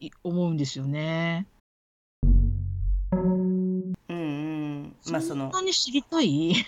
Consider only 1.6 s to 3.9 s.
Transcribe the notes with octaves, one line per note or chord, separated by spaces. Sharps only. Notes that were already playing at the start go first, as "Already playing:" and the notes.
F#1
F#3